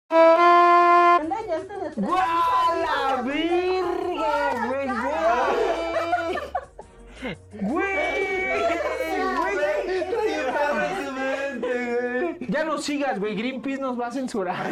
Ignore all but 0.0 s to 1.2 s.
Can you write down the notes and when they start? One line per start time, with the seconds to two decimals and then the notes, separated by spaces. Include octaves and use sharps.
0.12 E4
0.39 F4